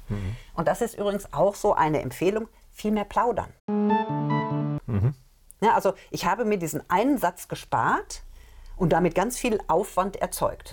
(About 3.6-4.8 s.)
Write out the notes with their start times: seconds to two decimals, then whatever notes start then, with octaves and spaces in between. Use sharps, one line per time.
3.68 G#3
3.89 A3 A5
4.09 D3
4.30 A3 B5
4.50 D3